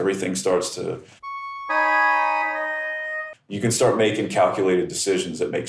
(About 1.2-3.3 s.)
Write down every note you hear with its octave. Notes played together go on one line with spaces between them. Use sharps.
C#6
D#4 C#5 G#5 B5 D#6
D#5